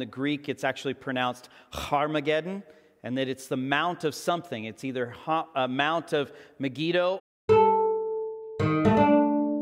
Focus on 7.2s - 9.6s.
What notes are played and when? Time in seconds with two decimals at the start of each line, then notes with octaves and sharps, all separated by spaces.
7.49 A4
8.60 D#3
8.85 A3
8.97 D4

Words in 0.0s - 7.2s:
the Greek it's actually pronounced Harmageddon and that it's the mount of something. It's either a uh, mount of Megiddo